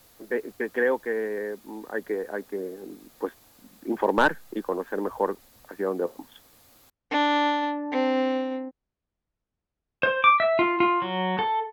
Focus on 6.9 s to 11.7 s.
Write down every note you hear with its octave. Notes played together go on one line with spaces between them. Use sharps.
D4
C4
C5
D6
E5
F4
F4
F#3
A4